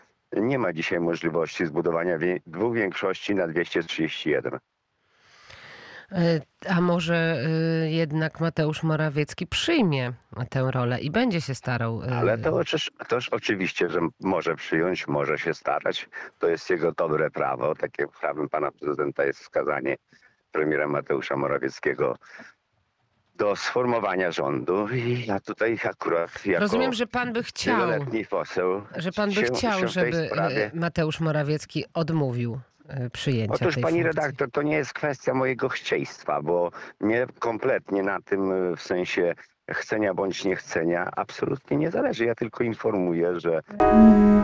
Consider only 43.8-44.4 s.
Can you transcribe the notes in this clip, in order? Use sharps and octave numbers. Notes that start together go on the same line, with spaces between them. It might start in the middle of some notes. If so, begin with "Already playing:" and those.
Already playing: D#4 E4 F#4 G#4
A3
G#3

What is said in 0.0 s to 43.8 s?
nie ma dzisiaj możliwości zbudowania dwóch większości na 231. E, A może y, jednak Mateusz Morawiecki przyjmie tę rolę i będzie się starał. y, Ale to, oczyż- toż oczywiście, że może przyjąć, może się starać. To jest jego dobre prawo. Takie prawem pana prezydenta jest wskazanie premiera Mateusza Morawieckiego do sformowania rządu. I ja tutaj akurat jako Rozumiem, że pan by chciał, poseł że pan by chciał, żeby Mateusz Morawiecki odmówił przyjęcia Otóż tej pani funkcji. redaktor, to nie jest kwestia mojego chcieństwa, bo mnie kompletnie na tym y, w sensie chcenia bądź niechcenia absolutnie nie zależy. Ja tylko informuję, że